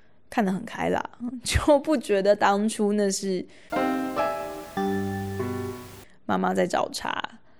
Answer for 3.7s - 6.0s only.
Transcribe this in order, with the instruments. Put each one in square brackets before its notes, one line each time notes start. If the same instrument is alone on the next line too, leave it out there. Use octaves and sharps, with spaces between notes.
[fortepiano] C4 F5 [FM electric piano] D#4 G4
[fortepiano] D5 E5 G#5
[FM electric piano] G2 G4 A6
[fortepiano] B2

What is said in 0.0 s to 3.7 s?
看得很开朗，就不觉得当初那是。